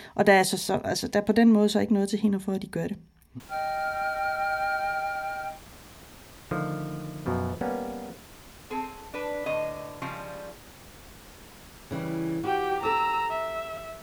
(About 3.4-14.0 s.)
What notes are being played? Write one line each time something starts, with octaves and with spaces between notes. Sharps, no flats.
D#5 G5 F6
D3 D#3 F3 A3
F#2 B2 F3
G3 A#3 B3 C#4
C4 G#4 A4
D4 B4
A2 D3 D#5
C#3 F3 G3 G#3
C#3 E3 G3
F#4 G4 G5
C4 G4 A4 A#5 E6
E5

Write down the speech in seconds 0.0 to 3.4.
og der er, altså, så, altså, der er på den måde så ikke noget til hinder for, at de gør det.